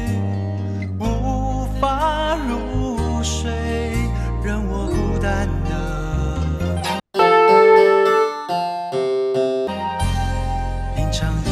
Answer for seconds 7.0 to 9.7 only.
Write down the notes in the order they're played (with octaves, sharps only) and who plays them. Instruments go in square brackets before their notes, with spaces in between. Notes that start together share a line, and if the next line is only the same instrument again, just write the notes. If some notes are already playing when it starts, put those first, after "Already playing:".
[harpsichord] G3
[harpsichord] F3 [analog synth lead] A4
[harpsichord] G3
G3
D4
F3
C3
C3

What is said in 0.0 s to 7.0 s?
无法入睡，任我孤单的